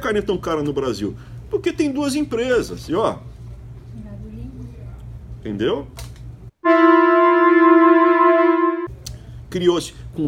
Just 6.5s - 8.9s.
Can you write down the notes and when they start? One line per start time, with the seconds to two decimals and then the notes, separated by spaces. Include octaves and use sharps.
6.65 E4 F4